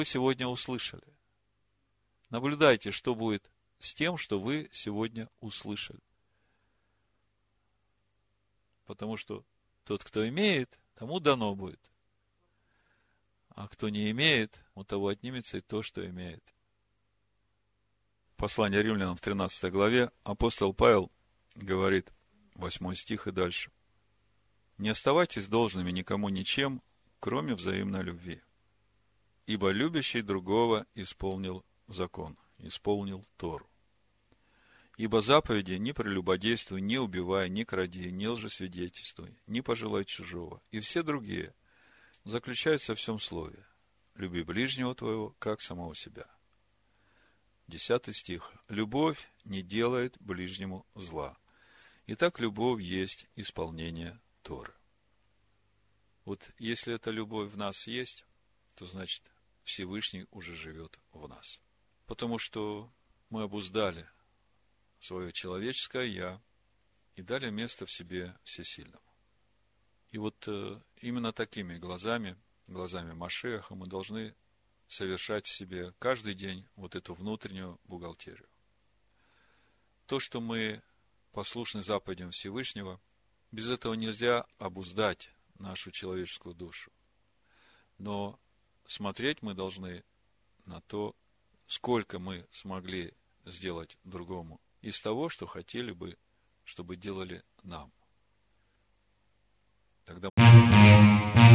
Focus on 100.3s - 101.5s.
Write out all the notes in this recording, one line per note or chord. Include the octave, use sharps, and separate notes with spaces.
A#2
G#2
A#2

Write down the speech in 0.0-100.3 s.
сегодня услышали. Наблюдайте, что будет с тем, что вы сегодня услышали. Потому что тот, кто имеет, тому дано будет. А кто не имеет, у того отнимется и то, что имеет послание римлянам в 13 главе апостол Павел говорит, 8 стих и дальше. «Не оставайтесь должными никому ничем, кроме взаимной любви. Ибо любящий другого исполнил закон, исполнил Тору. Ибо заповеди не прелюбодействуй, не убивай, не кради, не лжесвидетельствуй, не пожелай чужого, и все другие заключаются в всем слове. Люби ближнего твоего, как самого себя. Десятый стих. «Любовь не делает ближнему зла». Итак, любовь есть исполнение Торы. Вот если эта любовь в нас есть, то значит Всевышний уже живет в нас. Потому что мы обуздали свое человеческое «я» и дали место в себе всесильному. И вот э, именно такими глазами, глазами Машеха мы должны совершать себе каждый день вот эту внутреннюю бухгалтерию. То, что мы послушны заповедям Всевышнего, без этого нельзя обуздать нашу человеческую душу. Но смотреть мы должны на то, сколько мы смогли сделать другому из того, что хотели бы, чтобы делали нам. Тогда